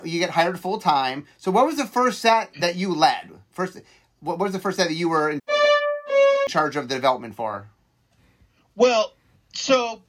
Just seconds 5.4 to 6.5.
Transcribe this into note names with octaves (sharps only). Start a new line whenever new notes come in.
D5
C#5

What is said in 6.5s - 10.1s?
charge of the development for? Well, so